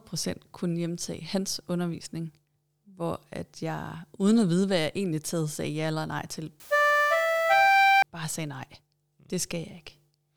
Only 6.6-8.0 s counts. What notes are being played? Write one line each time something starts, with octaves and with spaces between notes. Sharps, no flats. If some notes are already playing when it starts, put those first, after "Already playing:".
D5
E5
G5